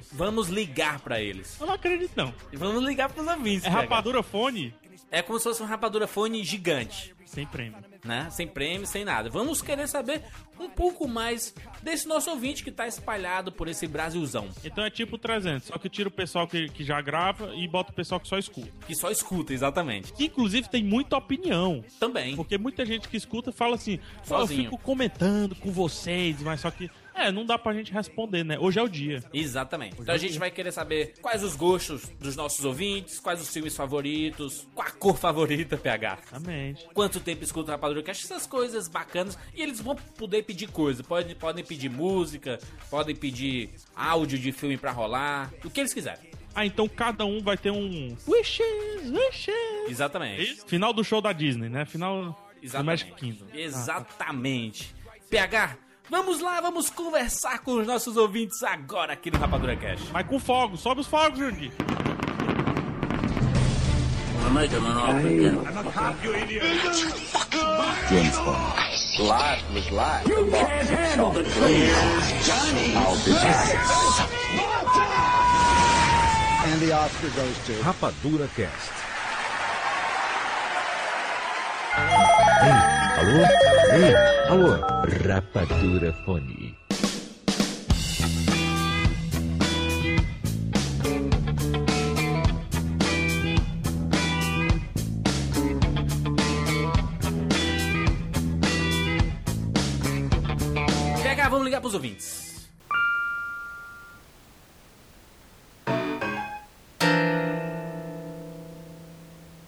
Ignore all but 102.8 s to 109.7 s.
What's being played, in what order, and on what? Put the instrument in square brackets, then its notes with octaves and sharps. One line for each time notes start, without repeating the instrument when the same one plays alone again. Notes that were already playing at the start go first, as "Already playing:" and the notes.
[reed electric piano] D6 F6
[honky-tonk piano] B2 D3 F#3 A3
G#2 C#5 G5 G6 D#7
G#5
[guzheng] E3 F3 D4 A#4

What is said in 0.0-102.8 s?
Vamos ligar pra eles. Eu não acredito, não. E Vamos ligar pros ouvintes. É rapadura fone? É como se fosse uma rapadura fone gigante, Sem prêmio. né? Sem prêmio, sem nada. Vamos querer saber um pouco mais desse nosso ouvinte que tá espalhado por esse Brasilzão, Então é tipo 300, só que tira o pessoal que, que já grava e bota o pessoal que só escuta. que só escuta, exatamente. Que inclusive tem muita opinião. Também. Porque muita gente que escuta fala assim: "Pô, eu Sozinho. fico comentando com vocês, mas só que. É, não dá pra gente responder, né? Hoje é o dia. Exatamente. Então a gente vai querer saber quais os gostos dos nossos ouvintes, quais os filmes favoritos, qual a cor favorita, PH. Exatamente. Quanto tempo escuta o Rapadura Cast, essas coisas bacanas. E eles vão poder pedir coisa. Podem, podem pedir música, podem pedir áudio de filme pra rolar, o que eles quiserem. Ah, então cada um vai ter um. Wishes, wishes. Exatamente. Isso? Final do show da Disney, né? Final do Exatamente. Magic Kingdom. Ah, Exatamente. PH, vamos lá, vamos conversar com os nossos ouvintes agora aqui no Rapadura Cast. Mas com fogo, sobe os fogos, Jurandir. And the Oscar goes to. Rapadura Cast. Alô? Alô? Rapadura Fone. Vamos ligar pros ouvintes.